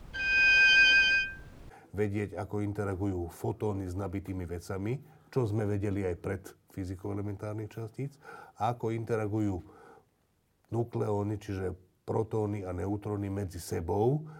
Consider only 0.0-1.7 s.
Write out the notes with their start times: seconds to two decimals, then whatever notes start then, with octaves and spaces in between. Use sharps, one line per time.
0.20 G6 D#7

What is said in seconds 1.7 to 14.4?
vedieť, ako interagujú fotóny s nabitými vecami, čo sme vedeli aj pred fyzikou elementárnych častíc, a ako interagujú nukleóny, čiže protóny a neutróny medzi sebou,